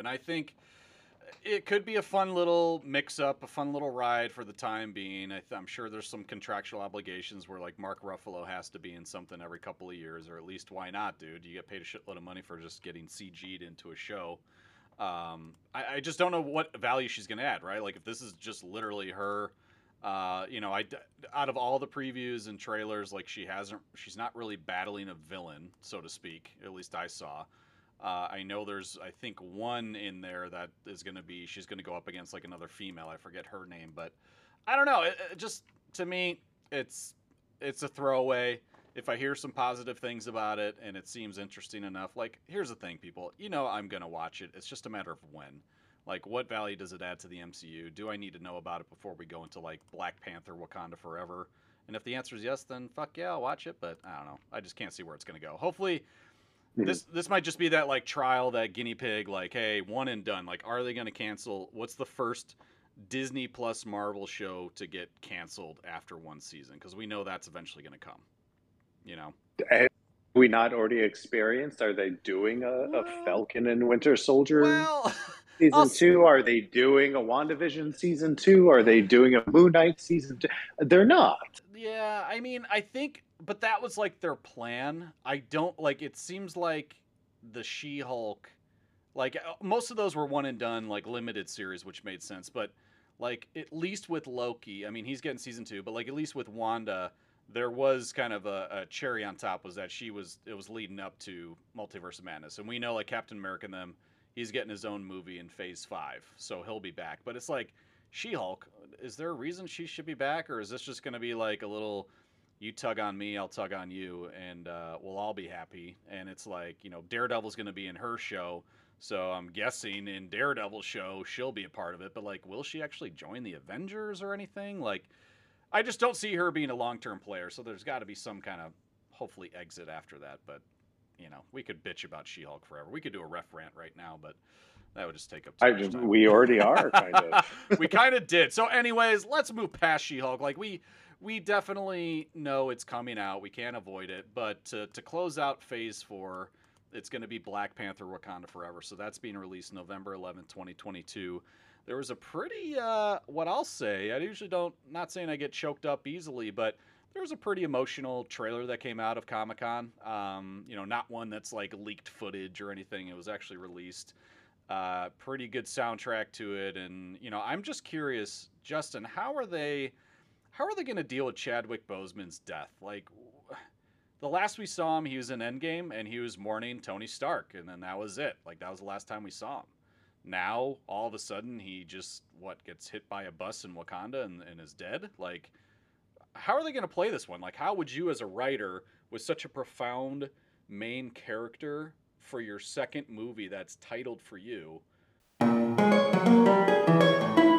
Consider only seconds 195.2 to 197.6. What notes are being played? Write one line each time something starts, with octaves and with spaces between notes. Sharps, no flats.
A#2
G#3
C#5
F#3
A#3
G3
G#4
E3
C#5
A2
E4